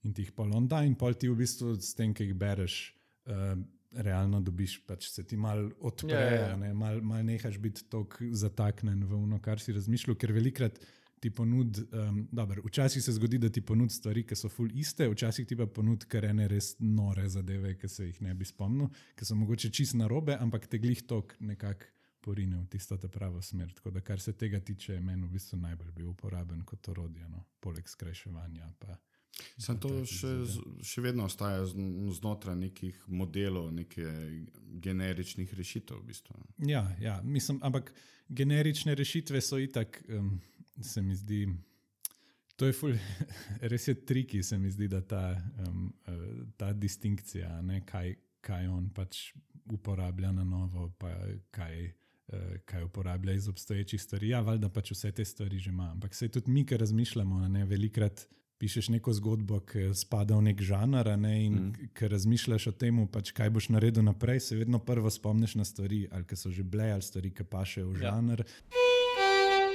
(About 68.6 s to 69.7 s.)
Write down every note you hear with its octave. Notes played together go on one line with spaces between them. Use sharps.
B4
G4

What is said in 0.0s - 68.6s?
In ti jih pol on da, in pol ti v bistvu s tem, ki jih bereš. Uh, Realno dobiš, pač se ti malo odpre, Ja, ja, ja. yeah, yeah. malo mal nehaš biti tako zataknen v ono, kar si razmišljal, ker velikrat ti ponudi, um, dobro, včasih se zgodi, da ti ponudi stvari, ki so full iste, včasih ti pa ponudi kar ene res nore zadeve, ki se jih ne bi spomnil, ki so mogoče čist narobe, ampak te glih tok nekako porine v tisto pravo smer. Tako da, kar se tega tiče, je meni v bistvu najbolj bil uporaben kot orodje, no, poleg skrajševanja. Pa, Sam to še, še vedno ostaja znotraj nekih modelov, nekih generičnih rešitev. V bistvu. Ja, ja mislim, ampak generične rešitve so itak, um, se mi zdi. To je ful, res je triki, se mi zdi, da ta, um, ta distinkcija, ne, kaj, kaj on pač uporablja na novo, pa kaj, uh, kaj uporablja iz obstoječih stvari. Ja, valjda pač vse te stvari že ima. Ampak se tudi mi, ki razmišljamo, ne, velikrat pišeš neko zgodbo, ki spada v nek žanr, ne, in mm. ki razmišljaš o tem, pač, kaj boš naredil naprej, se vedno prvo spomniš na stvari, ali ki so že bile, ali stvari, ki pašejo v Ja. žanr.